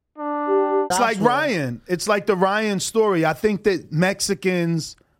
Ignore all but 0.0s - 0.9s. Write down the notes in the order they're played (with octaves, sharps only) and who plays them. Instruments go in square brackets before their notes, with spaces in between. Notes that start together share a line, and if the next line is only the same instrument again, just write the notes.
[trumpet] D4
[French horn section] G4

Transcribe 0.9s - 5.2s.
It's like Ryan. It's like the Ryan story. I think that Mexicans